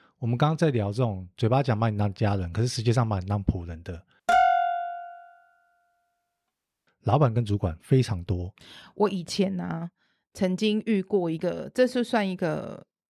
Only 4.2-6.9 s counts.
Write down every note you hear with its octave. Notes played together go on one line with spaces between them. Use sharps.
F5 F#5